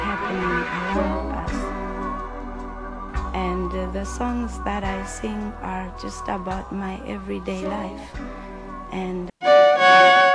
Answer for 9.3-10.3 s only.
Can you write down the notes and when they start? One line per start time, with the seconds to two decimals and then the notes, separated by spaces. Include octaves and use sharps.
9.43 D5 F#5
9.79 C#5 F#5